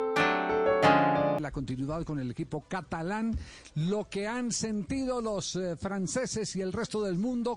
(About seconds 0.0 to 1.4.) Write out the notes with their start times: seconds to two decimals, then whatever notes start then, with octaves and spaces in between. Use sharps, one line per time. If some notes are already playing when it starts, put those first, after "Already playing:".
Already playing: C4 A4
0.16 F#3 A3 D4 G4
0.49 A4
0.66 C#5
0.82 D3 F3 G#3 C#4 D#5
1.15 D5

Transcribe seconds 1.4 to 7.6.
la continuidad con el equipo catalán. Lo que han sentido los eh, franceses y el resto del mundo